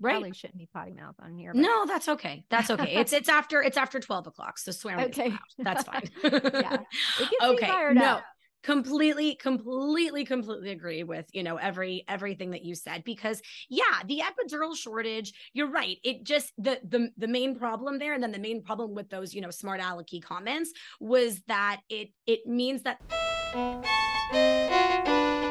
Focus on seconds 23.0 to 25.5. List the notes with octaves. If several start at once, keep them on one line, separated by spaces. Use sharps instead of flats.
E5
B3
A5 C#6
C4 D#5
F4 F#4
D4 B4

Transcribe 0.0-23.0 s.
right. probably shouldn't be potty mouth on here but- No, that's okay. That's okay. It's it's after it's after 12 o'clock. So swearing is Okay. That's fine. Yeah. it gets me okay. fired No. up. Completely completely completely agree with you know every everything that you said because yeah the epidural shortage you're right it just the the the main problem there and then the main problem with those you know smart alecky comments was that it it means that